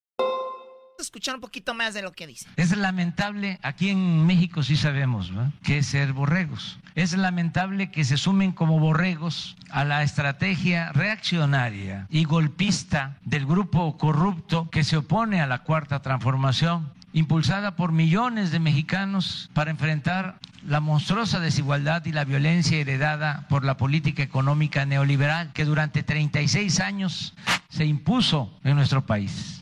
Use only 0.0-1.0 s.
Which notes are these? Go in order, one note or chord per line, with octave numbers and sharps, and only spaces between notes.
C5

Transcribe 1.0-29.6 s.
a escuchar un poquito más de lo que dice. Es lamentable, aquí en México sí sabemos ¿verdad? que es ser borregos. Es lamentable que se sumen como borregos a la estrategia reaccionaria y golpista del grupo corrupto que se opone a la cuarta transformación, impulsada por millones de mexicanos para enfrentar la monstruosa desigualdad y la violencia heredada por la política económica neoliberal que durante 36 años se impuso en nuestro país.